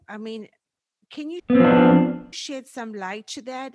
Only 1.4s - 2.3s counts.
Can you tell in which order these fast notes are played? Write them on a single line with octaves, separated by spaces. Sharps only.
B3 C4 F3 D4